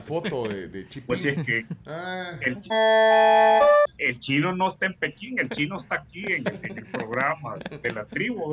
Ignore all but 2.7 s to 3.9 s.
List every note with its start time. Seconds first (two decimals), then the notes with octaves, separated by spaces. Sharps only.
2.71 A3
3.10 G#5
3.60 D5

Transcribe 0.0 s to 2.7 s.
foto de, de Chipín. Pues es que Ah, el,